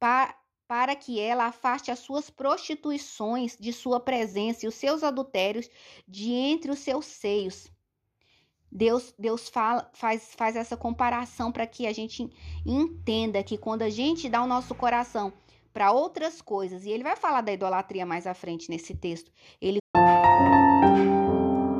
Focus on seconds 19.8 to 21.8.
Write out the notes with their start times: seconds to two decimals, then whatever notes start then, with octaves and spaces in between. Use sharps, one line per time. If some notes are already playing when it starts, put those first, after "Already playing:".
19.95 F3 A5
20.24 A#5
20.38 F#2
20.46 A#5
20.52 A5
20.82 G3 G5
21.27 F2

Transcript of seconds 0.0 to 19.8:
para que ela afaste as suas prostituições de sua presença e os seus adultérios de entre os seus seios. Deus, Deus fala, faz, faz essa comparação para que a gente entenda que quando a gente dá o nosso coração para outras coisas, e ele vai falar da idolatria mais à frente nesse texto, ele